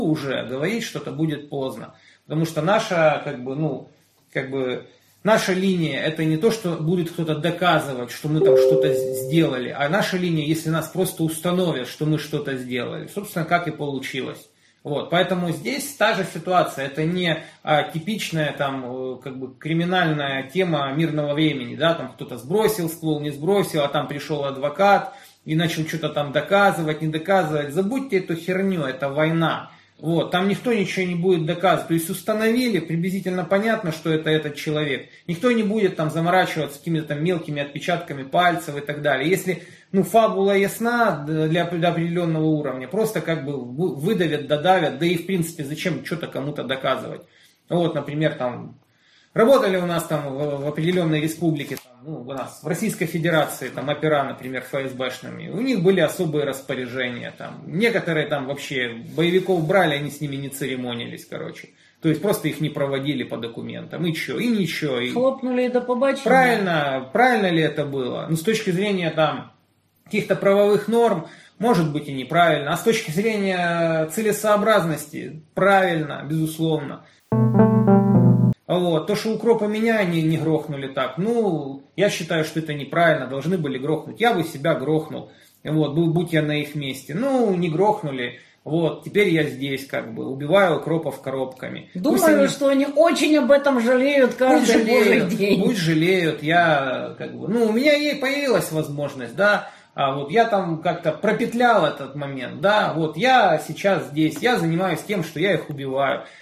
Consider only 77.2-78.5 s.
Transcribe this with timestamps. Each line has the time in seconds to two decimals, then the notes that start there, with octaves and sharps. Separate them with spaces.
77.32 B2 A3
77.54 G3
77.59 A3
77.88 G3
78.15 B2 F3